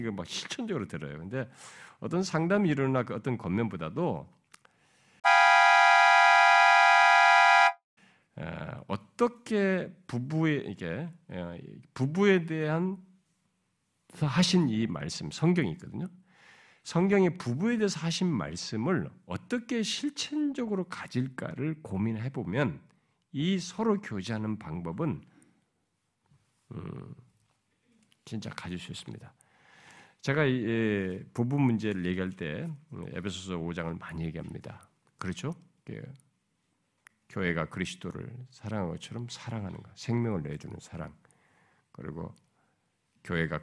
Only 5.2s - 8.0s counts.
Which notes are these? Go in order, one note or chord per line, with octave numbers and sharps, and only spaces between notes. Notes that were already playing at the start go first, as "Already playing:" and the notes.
F5 G5 G#5 B5 D#6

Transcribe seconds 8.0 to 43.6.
어떻게 부부의 이게 부부에 대한 하신 이 말씀 성경이 있거든요. 성경이 부부에 대해서 하신 말씀을 어떻게 실천적으로 가질까를 고민해 보면 이 서로 교제하는 방법은 음, 진짜 가질 수 있습니다. 제가 부부 문제를 얘기할 때 에베소서 5장을 많이 얘기합니다. 그렇죠? 교회가 그리스도를 사랑한 것처럼 사랑하는 것, 생명을 내주는 사랑, 그리고 교회가